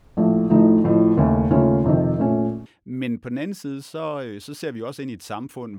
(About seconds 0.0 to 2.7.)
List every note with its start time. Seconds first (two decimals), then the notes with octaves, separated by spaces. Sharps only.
0.17 A#1 A2 A3
0.50 A1 A2 F3 A3 D#4
0.84 A1 A2 F3
1.17 D#2 C#3 A3 C#4
1.50 D#2 C#3 A3 C#4 F4
1.84 F2 C3 D#3
2.18 A#2 A3 C#4